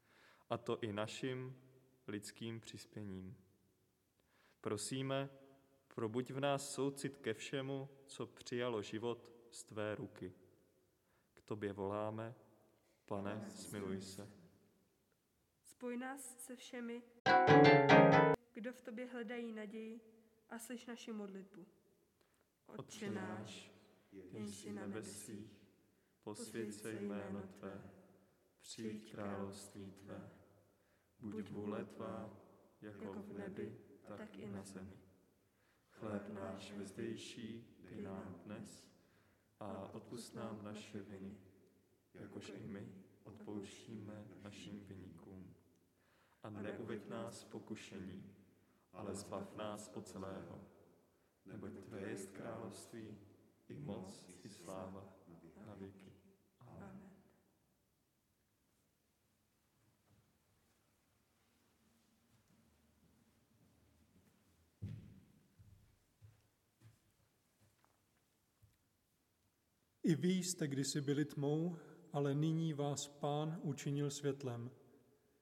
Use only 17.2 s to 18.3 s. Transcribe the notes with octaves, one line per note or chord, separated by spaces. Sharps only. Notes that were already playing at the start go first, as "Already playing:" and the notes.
C4 E4 F#4
D3 E3 C4 C#4
C#3 F5 G5 A5
D#3 F3 G#3 C#4 G4 A#4
D#3 A4 B4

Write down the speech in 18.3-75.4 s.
kdo v tobě hledají naději a slyš naši modlitbu. Otče náš, jenž jsi na nebesích, posvěd se jméno Tvé, přijď království Tvé, buď vůle Tvá, jako v nebi, tak i na zemi. Chléb náš vezdejší dej nám dnes a odpust nám naše viny, jakož i my odpouštíme našim viníkům. A neuveď nás pokušení, ale zbav nás od celého, neboť Tvé je království, i moc, i sláva na věky. Amen. I vy jste kdysi byli tmou, ale nyní vás Pán učinil světlem.